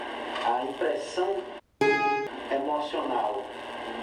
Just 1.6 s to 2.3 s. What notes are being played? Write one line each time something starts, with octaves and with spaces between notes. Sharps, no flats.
G#4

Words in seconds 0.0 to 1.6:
a impressão